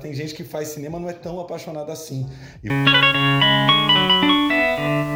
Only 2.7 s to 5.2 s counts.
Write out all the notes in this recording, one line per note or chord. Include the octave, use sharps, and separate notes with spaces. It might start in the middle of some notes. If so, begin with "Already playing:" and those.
Already playing: C#3
C#4 C#5
B4
C#5
C#3 C#5
G#3 B5
D3 C#6
B5
F#3
B5
D4
C#6
B3 E5
D3